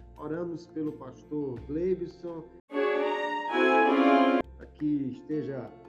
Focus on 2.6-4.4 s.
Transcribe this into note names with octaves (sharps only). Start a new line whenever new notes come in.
D4 F#4 G#4 C#5
A#5
C4 E4 F#4 A4 G#5
C4 C#4 E4 F4 G#4 D5